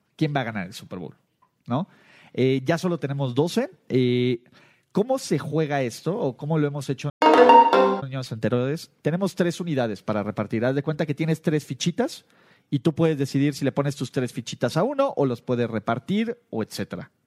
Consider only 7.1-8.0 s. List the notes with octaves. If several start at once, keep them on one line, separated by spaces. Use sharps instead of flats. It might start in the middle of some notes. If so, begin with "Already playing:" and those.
A#3 D#4
C#3 B3
A#5
G3 C4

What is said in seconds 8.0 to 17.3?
en años anteriores. Tenemos tres unidades para repartir. Haz de cuenta que tienes tres fichitas y tú puedes decidir si le pones tus tres fichitas a uno o los puedes repartir o etcétera.